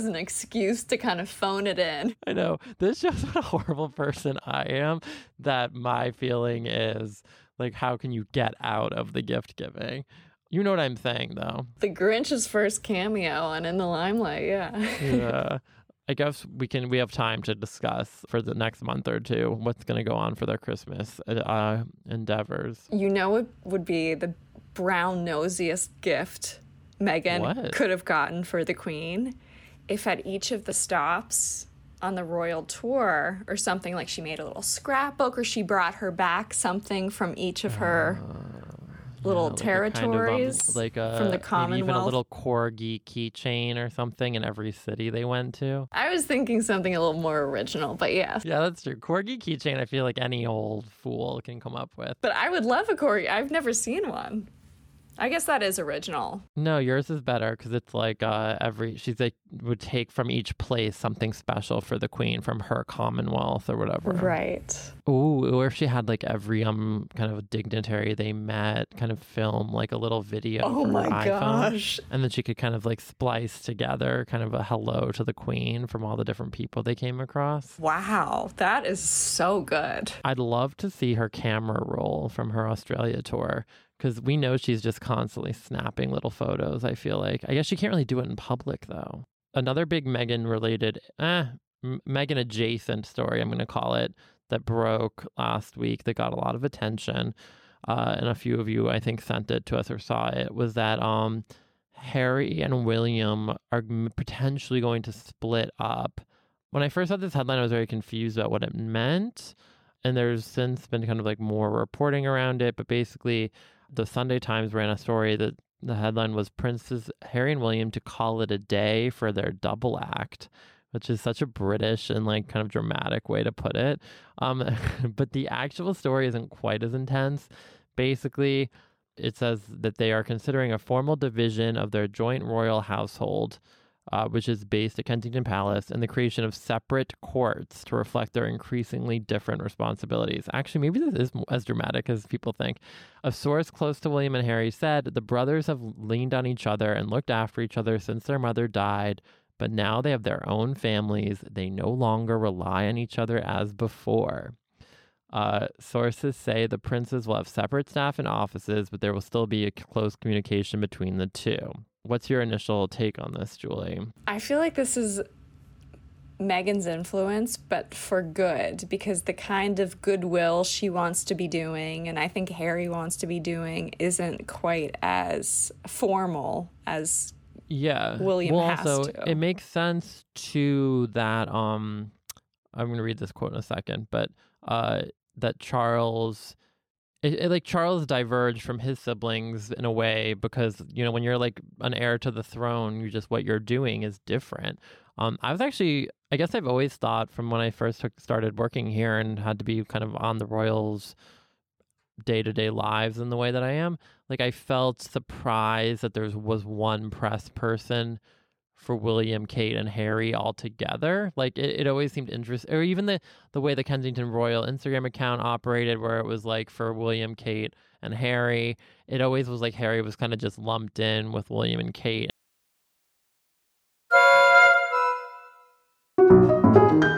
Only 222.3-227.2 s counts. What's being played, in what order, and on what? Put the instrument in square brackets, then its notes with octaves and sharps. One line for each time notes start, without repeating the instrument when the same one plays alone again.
[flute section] B4 C#5 F5 F6
B4 E6
[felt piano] F#4
B1
D#5
A2
G#4
D#3
G6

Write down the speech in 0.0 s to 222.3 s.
an excuse to kind of phone it in. I know. This shows what a horrible person I am. That my feeling is like, how can you get out of the gift giving? You know what I'm saying, though. The Grinch's first cameo and in the limelight, yeah. yeah. I guess we can we have time to discuss for the next month or two what's going to go on for their Christmas uh, endeavors. You know it would be the brown nosiest gift Meghan What? could have gotten for the Queen? If at each of the stops on the royal tour or something like she made a little scrapbook or she brought her back something from each of her little Uh, Like a kind of, um, territories like a from the maybe even a little corgi keychain or something in every city they went to. I was thinking something a little more original, but yeah. Yeah, that's true. Corgi keychain. I feel like any old fool can come up with. But I would love a corgi. I've never seen one. I guess that is original. No, yours is better because it's like uh, every she's like would take from each place something special for the queen from her commonwealth or whatever. Right. Ooh, or if she had like every um kind of dignitary they met kind of film like a little video. Oh for her my iPhone, gosh. And then she could kind of like splice together kind of a hello to the queen from all the different people they came across. Wow. That is so good. I'd love to see her camera roll from her Australia tour because we know she's just constantly snapping little photos. I feel like. I guess she can't really do it in public though. Another big Meghan related, eh, Meghan adjacent story, I'm going to call it, that broke last week that got a lot of attention. Uh, and a few of you, I think, sent it to us or saw it was that um, Harry and William are potentially going to split up. When I first saw this headline, I was very confused about what it meant and there's since been kind of like more reporting around it but basically the sunday times ran a story that the headline was princes harry and william to call it a day for their double act which is such a british and like kind of dramatic way to put it. Um, but the actual story isn't quite as intense. Basically it says that they are considering a formal division of their joint royal household, uh, which is based at Kensington Palace, and the creation of separate courts to reflect their increasingly different responsibilities. Actually, maybe this is as dramatic as people think. A source close to William and Harry said the brothers have leaned on each other and looked after each other since their mother died. But now they have their own families. They no longer rely on each other as before. Uh, sources say the princes will have separate staff and offices, but there will still be a close communication between the two. What's your initial take on this, Julie? I feel like this is Meghan's influence, but for good, because the kind of goodwill she wants to be doing, and I think Harry wants to be doing, isn't quite as formal as yeah. William well, has also, to. it makes sense to that. Um, I'm going to read this quote in a second, but uh, that Charles, it, it, like Charles diverged from his siblings in a way because you know when you're like an heir to the throne, you just what you're doing is different. Um, I was actually, I guess I've always thought from when I first took, started working here and had to be kind of on the royals day to day lives in the way that I am. Like I felt surprised that there was one press person for William, Kate, and Harry all together. Like it, it always seemed interesting, or even the the way the Kensington Royal Instagram account operated, where it was like for William, Kate, and Harry. It always was like Harry was kind of just lumped in with William and Kate